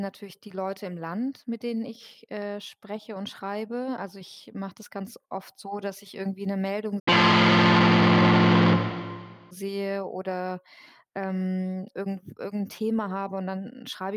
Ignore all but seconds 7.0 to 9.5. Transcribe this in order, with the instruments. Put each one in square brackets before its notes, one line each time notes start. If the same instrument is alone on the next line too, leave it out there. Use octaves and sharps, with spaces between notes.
[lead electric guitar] A2 F3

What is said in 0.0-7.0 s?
natürlich die Leute im Land, mit denen ich, äh, spreche und schreibe. Also, ich mache das ganz oft so, dass ich irgendwie eine Meldung